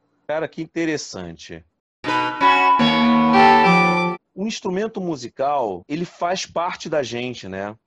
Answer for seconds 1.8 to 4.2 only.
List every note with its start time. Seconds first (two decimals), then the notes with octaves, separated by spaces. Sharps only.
2.04 B2 D#4 B4
2.41 C#4 F#4 B5
2.79 D#2 A#3 B3 C#5
3.33 G4 A4
3.65 F3 D6